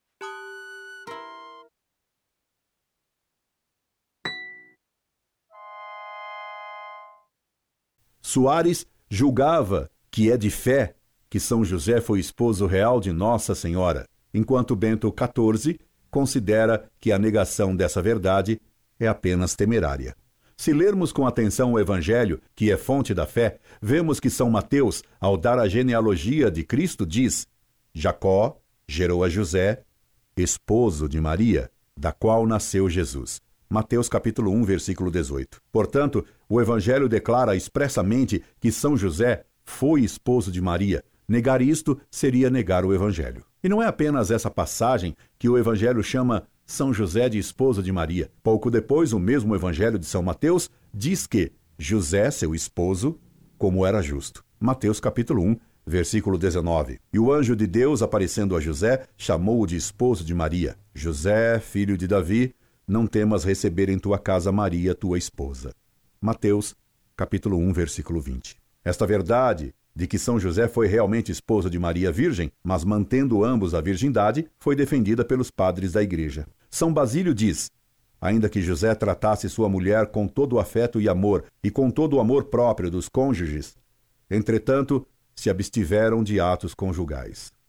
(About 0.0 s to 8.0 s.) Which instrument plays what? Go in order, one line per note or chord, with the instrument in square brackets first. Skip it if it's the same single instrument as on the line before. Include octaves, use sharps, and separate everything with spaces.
[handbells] G4 A5 D#6 [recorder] F#6
[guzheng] E4 A#4 [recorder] C6
[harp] B6
[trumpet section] D#5 E5 F#5 G#5 C6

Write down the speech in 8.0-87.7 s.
Soares julgava que é de fé que São José foi esposo real de Nossa Senhora, enquanto Bento XIV considera que a negação dessa verdade é apenas temerária. Se lermos com atenção o Evangelho, que é fonte da fé, vemos que São Mateus, ao dar a genealogia de Cristo, diz: Jacó gerou a José, esposo de Maria, da qual nasceu Jesus. Mateus capítulo 1, versículo 18. Portanto, o evangelho declara expressamente que São José foi esposo de Maria. Negar isto seria negar o evangelho. E não é apenas essa passagem que o evangelho chama São José de esposo de Maria. Pouco depois, o mesmo evangelho de São Mateus diz que José, seu esposo, como era justo. Mateus capítulo 1, Versículo 19. E o anjo de Deus, aparecendo a José, chamou-o de esposo de Maria. José, filho de Davi, não temas receber em tua casa Maria, tua esposa. Mateus, capítulo 1, versículo 20. Esta verdade de que São José foi realmente esposo de Maria Virgem, mas mantendo ambos a virgindade, foi defendida pelos padres da igreja. São Basílio diz: Ainda que José tratasse sua mulher com todo o afeto e amor e com todo o amor próprio dos cônjuges, entretanto, se abstiveram de atos conjugais.